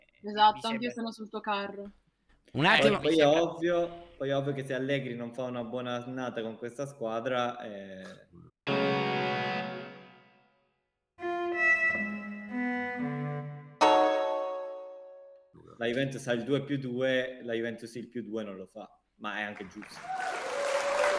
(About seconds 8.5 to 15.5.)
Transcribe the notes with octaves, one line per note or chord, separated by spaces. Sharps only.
C#3 F#3 G#3 A3 B3 F#4
F4
E5
G#3
B3
D3
D#4 F#4 A4 C#5